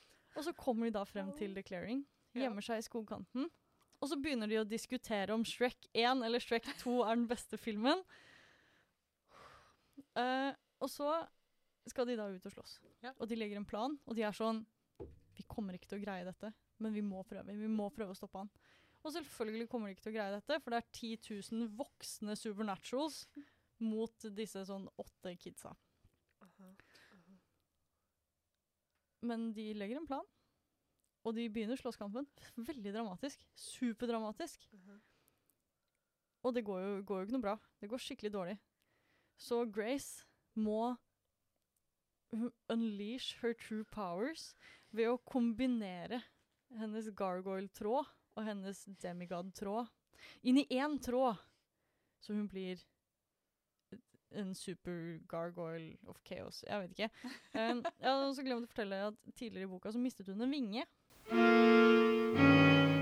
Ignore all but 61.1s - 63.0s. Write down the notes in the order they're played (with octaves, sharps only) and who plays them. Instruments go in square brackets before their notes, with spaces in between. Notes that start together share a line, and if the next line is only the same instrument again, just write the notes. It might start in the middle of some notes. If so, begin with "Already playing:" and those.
[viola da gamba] A#3 F4 A4
G2 D#3 C#4